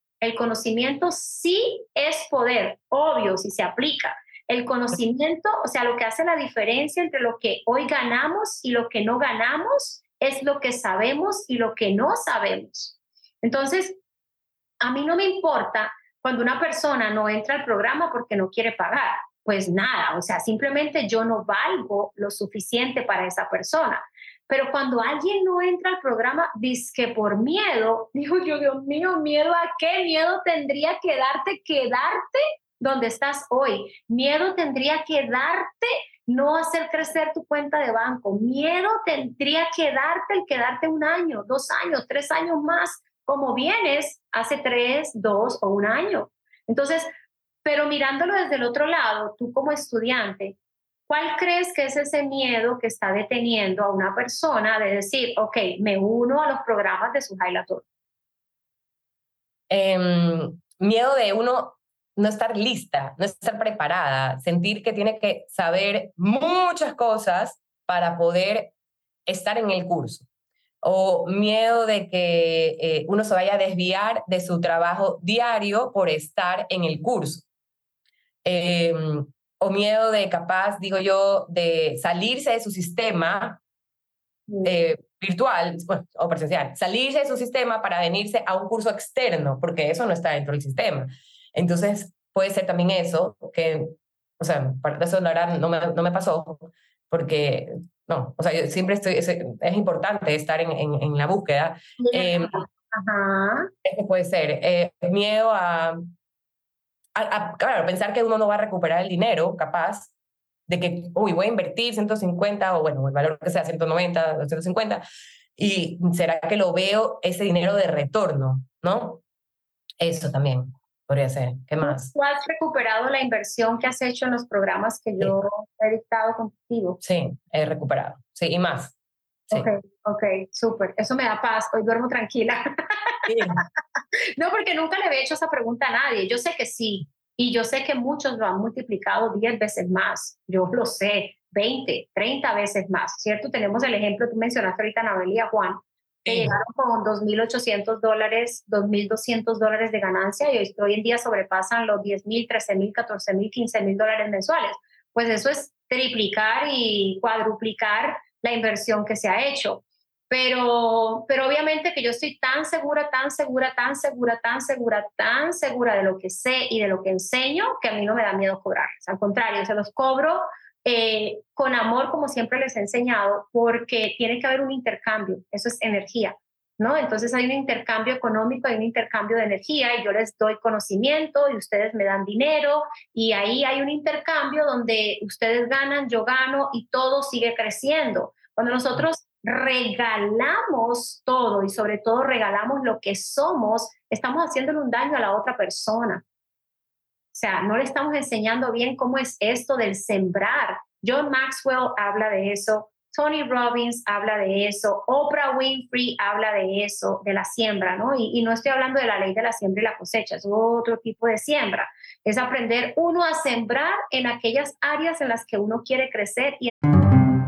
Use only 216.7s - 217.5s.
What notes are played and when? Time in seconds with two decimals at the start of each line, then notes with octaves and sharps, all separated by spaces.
216.84 D3
216.93 F#2
217.02 G2
217.12 C3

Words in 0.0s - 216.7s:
El conocimiento sí es poder, obvio, si se aplica. El conocimiento, o sea, lo que hace la diferencia entre lo que hoy ganamos y lo que no ganamos es lo que sabemos y lo que no sabemos. Entonces, a mí no me importa cuando una persona no entra al programa porque no quiere pagar. Pues nada, o sea, simplemente yo no valgo lo suficiente para esa persona. Pero cuando alguien no entra al programa, dice que por miedo, digo yo, Dios mío, ¿miedo a qué? ¿Miedo tendría que darte quedarte donde estás hoy? ¿Miedo tendría que darte no hacer crecer tu cuenta de banco? ¿Miedo tendría que darte el quedarte un año, dos años, tres años más, como vienes hace tres, dos o un año? Entonces, pero mirándolo desde el otro lado, tú como estudiante, ¿Cuál crees que es ese miedo que está deteniendo a una persona de decir, ok, me uno a los programas de su? Em, miedo de uno no estar lista, no estar preparada, sentir que tiene que saber muchas cosas para poder estar en el curso. O miedo de que eh, uno se vaya a desviar de su trabajo diario por estar en el curso. Eh, o miedo de capaz, digo yo, de salirse de su sistema mm. eh, virtual o presencial, salirse de su sistema para venirse a un curso externo, porque eso no está dentro del sistema. Entonces, puede ser también eso, que, o sea, para eso la verdad no me, no me pasó, porque, no, o sea, yo siempre estoy, es, es importante estar en, en, la búsqueda. Eh, Ajá. puede ser eh, miedo a claro, pensar que uno no va a recuperar el dinero, capaz, de que, uy, voy a invertir 150 o bueno, el valor que sea 190, 250, y será que lo veo ese dinero de retorno, ¿no? Eso también podría ser. ¿Qué más? ¿Tú has recuperado la inversión que has hecho en los programas que yo he dictado contigo? Sí, he recuperado. Sí, y más. Ok, ok, súper. Eso me da paz. Hoy duermo tranquila. no, porque nunca le había hecho esa pregunta a nadie. Yo sé que sí. Y yo sé que muchos lo han multiplicado 10 veces más. Yo lo sé, 20, 30 veces más, ¿cierto? Tenemos el ejemplo, tú mencionaste ahorita a Anabel y a Juan, que llegaron con 2.800 dólares, 2.200 dólares de ganancia y hoy, hoy en día sobrepasan los 10.000, 13.000, 14.000, 15.000 dólares mensuales. Pues eso es triplicar y cuadruplicar la inversión que se ha hecho. Pero, pero obviamente que yo estoy tan segura, tan segura, tan segura, tan segura, tan segura de lo que sé y de lo que enseño que a mí no me da miedo cobrar. Al contrario, se los cobro eh, con amor, como siempre les he enseñado, porque tiene que haber un intercambio, eso es energía. ¿No? Entonces hay un intercambio económico, hay un intercambio de energía y yo les doy conocimiento y ustedes me dan dinero y ahí hay un intercambio donde ustedes ganan, yo gano y todo sigue creciendo. Cuando nosotros regalamos todo y sobre todo regalamos lo que somos, estamos haciéndole un daño a la otra persona. Sea, no le estamos enseñando bien cómo es esto del sembrar. John Maxwell habla de eso, Tony Robbins habla de eso, Oprah Winfrey habla de eso, de la siembra, ¿no? Y, y, no estoy hablando de la ley de la siembra y la cosecha, es otro tipo de siembra. Es aprender uno a sembrar en aquellas áreas en las que uno quiere crecer y